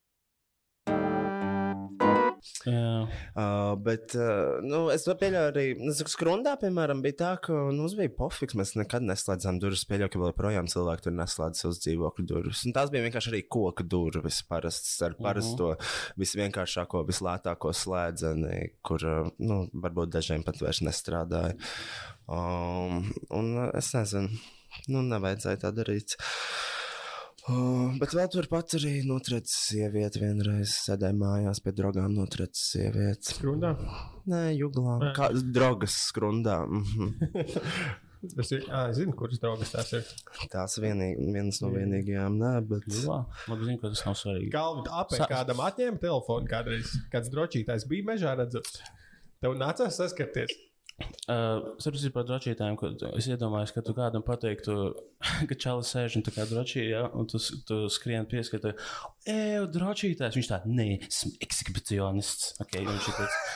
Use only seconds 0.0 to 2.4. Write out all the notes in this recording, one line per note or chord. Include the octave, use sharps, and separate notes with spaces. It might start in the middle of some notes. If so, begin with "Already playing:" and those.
D#2 A2 G3
G2
F2 G#2 A#3 B3 F4 B4
F#4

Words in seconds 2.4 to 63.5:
Jā. Uh, bet uh, nu, es to pieļauju arī. Nu, skrundā, piemēram, bija tā, ka nu, mums bija pofiks. Mēs nekad neslēdzām durvis. Pieļauju, ka vēl joprojām cilvēki tur neslēdz savus dzīvokļu durvis. Un tās bija vienkārši arī koka durvis, parastas ar parasto, visvienkāršāko, vislētāko slēdzeni, kur uh, nu, varbūt dažiem pat vairs nestrādāja. Um, un uh, es nezinu, nu, nevajadzēja tā darīt. Uh, bet vēl turpat arī notrēcis sievieti. Vienreiz sēdēja mājās pie drogām, notrēcis sievieti. Skrundā. Nē, juglā. Kā drogas skrundā. Mhm. Es, ā, es zinu, kuras draugas tas ir. Tās vienīgi, vienas no vienīgajām, nē, bet. Jā, labi, zinu, ka tas nav svarīgi. Galva apē Sa- kādam atņēma telefonu kādreiz. Kāds drošītājs bija mežā redzams. Tev nācās saskarties. Uh, Sapratu par drošītājiem, ka es iedomājos, ka tu kādam pateiktu, ka čalis sēž un tā kā drošī, ja, un tu, tu skrien pieskata, ej, drošītājs. Viņš tā, nē, esmu eksekutionists. Okay, viņš ir tāds